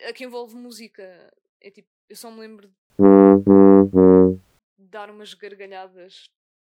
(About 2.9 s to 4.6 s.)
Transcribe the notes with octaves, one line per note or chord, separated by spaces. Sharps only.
G2
G2
F#2